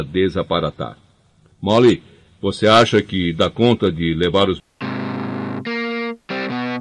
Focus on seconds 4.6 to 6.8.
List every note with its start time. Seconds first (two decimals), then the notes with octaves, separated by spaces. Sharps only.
4.82 G#2 C3
5.66 A#3
6.30 G3 C4
6.50 B2 B3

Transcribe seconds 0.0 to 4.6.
desaparatar. Molly, você acha que dá conta de levar os